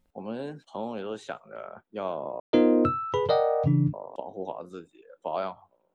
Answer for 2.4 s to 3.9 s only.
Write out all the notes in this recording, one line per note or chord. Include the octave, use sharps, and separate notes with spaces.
B3 D#4 F4 A#4 C5 D#5
E6
G#4 B4 B5
A#4 D5 D#5 F#5 G5
C#3 E3 D4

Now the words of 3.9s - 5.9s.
保护好自己，保养好